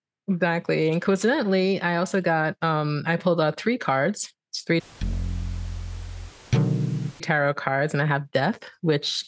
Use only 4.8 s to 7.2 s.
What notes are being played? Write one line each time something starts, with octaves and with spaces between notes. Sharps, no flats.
F1
B2 D3 D#3 F#3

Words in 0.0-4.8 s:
exactly. And coincidentally, I also got, um, I pulled out three cards, three